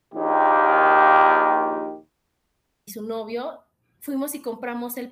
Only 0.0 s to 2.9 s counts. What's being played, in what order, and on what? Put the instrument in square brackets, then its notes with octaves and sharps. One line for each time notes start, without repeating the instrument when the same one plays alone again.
[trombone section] A#1 D#2 D#3 G4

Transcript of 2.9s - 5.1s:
su novio, fuimos y compramos el